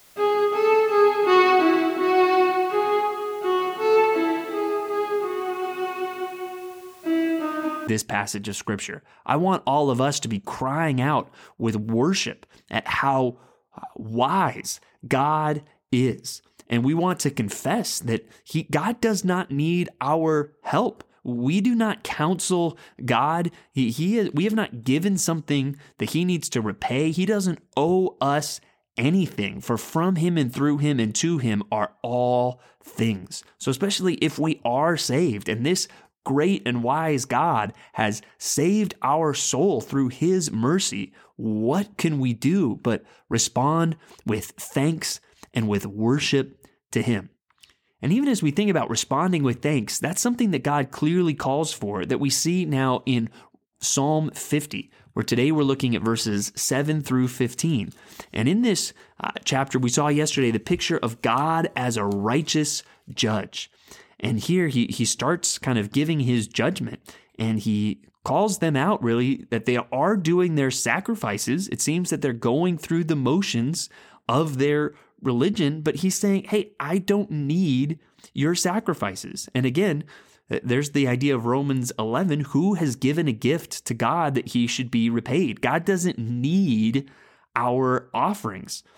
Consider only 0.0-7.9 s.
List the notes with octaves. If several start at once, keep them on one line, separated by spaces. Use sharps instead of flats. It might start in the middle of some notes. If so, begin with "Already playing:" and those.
G#4
A4
G#4
F#4
E4
F#4
G#4
F#4
A4
E4
G#4
G#4
F#4
E4
D#4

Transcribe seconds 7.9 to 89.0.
this passage of Scripture. I want all of us to be crying out with worship at how uh, wise God is. And we want to confess that he, God does not need our help. We do not counsel God. He, he, we have not given something that He needs to repay. He doesn't owe us anything, for from him and through him and to him are all things. So, especially if we are saved, and this great and wise God has saved our soul through his mercy, what can we do but respond with thanks and with worship to him? And even as we think about responding with thanks, that's something that God clearly calls for that we see now in Psalm 50, where today we're looking at verses 7 through 15. And in this uh, chapter, we saw yesterday the picture of God as a righteous judge. And here he, he starts kind of giving his judgment and he calls them out really that they are doing their sacrifices. It seems that they're going through the motions of their religion, but he's saying, Hey, I don't need your sacrifices. And again, Uh, there's the idea of Romans 11 who has given a gift to God that he should be repaid? God doesn't need our offerings.